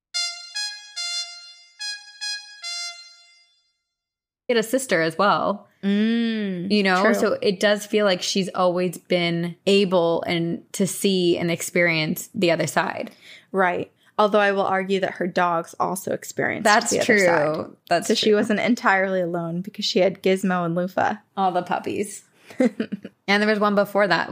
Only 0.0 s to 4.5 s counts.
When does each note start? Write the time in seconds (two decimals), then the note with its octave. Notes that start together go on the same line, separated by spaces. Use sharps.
0.15 F5
0.55 G#5
0.97 F5
1.80 G#5
2.21 G#5
2.64 F5